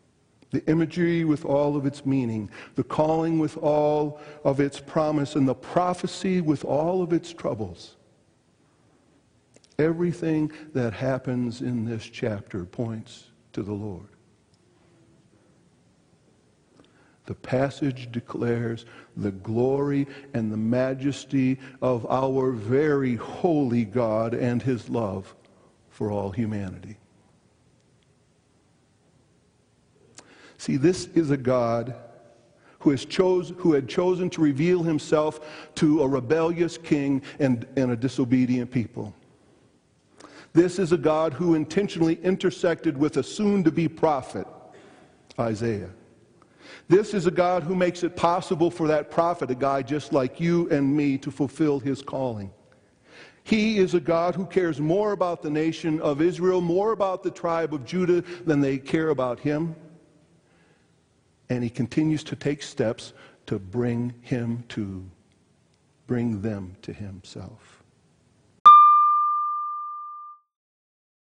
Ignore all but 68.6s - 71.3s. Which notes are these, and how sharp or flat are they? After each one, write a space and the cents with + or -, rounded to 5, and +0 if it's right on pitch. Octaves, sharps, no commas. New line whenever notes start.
D6 +30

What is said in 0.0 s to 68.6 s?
the imagery with all of its meaning, the calling with all of its promise, and the prophecy with all of its troubles. Everything that happens in this chapter points to the Lord. The passage declares the glory and the majesty of our very holy God and his love for all humanity. See, this is a God who, has chose, who had chosen to reveal himself to a rebellious king and, and a disobedient people. This is a God who intentionally intersected with a soon to be prophet, Isaiah. This is a God who makes it possible for that prophet, a guy just like you and me, to fulfill his calling. He is a God who cares more about the nation of Israel, more about the tribe of Judah than they care about him. And he continues to take steps to bring him to, bring them to himself.